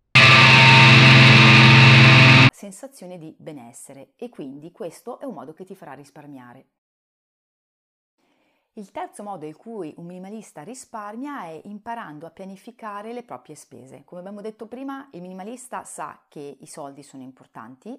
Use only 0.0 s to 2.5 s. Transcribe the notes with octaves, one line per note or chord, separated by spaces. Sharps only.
A2 C3